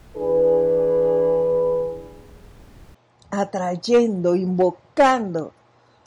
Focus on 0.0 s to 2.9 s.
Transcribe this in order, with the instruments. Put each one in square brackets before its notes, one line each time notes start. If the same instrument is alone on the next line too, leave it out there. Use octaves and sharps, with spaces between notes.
[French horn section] E3 D4 G#4 B4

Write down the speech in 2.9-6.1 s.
atrayendo, invocando